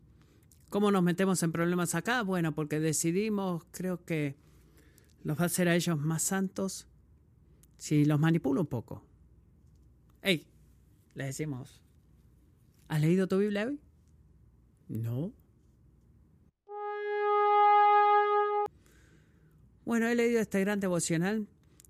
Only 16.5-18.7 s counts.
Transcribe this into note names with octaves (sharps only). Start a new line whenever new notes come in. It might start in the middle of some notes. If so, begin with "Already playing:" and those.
G#4